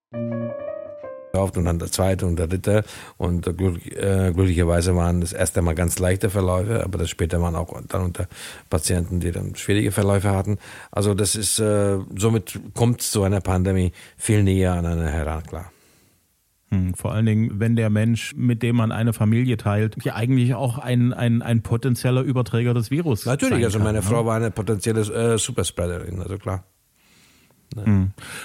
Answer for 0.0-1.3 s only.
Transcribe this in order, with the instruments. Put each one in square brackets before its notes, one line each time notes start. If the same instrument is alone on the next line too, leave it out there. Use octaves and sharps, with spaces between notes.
[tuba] A#2 [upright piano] D5
[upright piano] C#5
D5
C#5
D5
D#5
D5
C5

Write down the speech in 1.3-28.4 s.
auf und dann der zweite und der dritte. Und äh, äh, glücklicherweise waren das erste Mal ganz leichte Verläufe, aber das später waren auch dann unter Patienten, die dann schwierige Verläufe hatten. Also das ist, äh, somit kommt zu einer Pandemie viel näher an eine heran, klar. Hm, vor allen Dingen, wenn der Mensch, mit dem man eine Familie teilt, ja eigentlich auch ein, ein, ein potenzieller Überträger des Virus Natürlich, also meine ne? Frau war eine potenzielle äh, Superspreaderin, also klar. Hm.